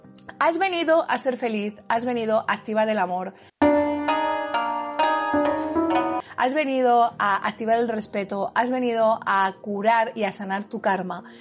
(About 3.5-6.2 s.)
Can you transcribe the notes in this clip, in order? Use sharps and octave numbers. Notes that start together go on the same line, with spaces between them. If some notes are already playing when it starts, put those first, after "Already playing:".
A#3 D4
D#4 G#4
A#3
D#4 G#4
D4
C#3 D#4
E4
F#3 B3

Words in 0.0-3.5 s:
Has venido a ser feliz, has venido a activar el amor,